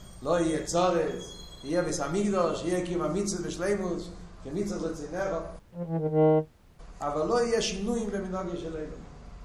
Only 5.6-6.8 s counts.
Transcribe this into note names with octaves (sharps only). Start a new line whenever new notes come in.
F3
E3
D#3
D#3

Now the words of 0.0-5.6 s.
לא יהיה צורס, יהיה בסמיגדוש, יהיה קיום המצווה בשלימוס, כמצווה לצינרו,